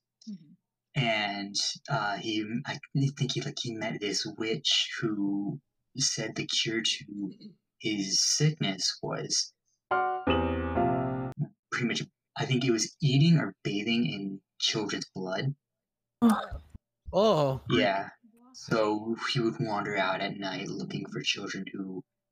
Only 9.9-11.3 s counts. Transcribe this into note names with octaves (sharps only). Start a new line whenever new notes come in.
F#4 D5 F#5 C6 D6 F6
E2 C4 G4 D#6 E7 F#7
A#1 C3 F4 F5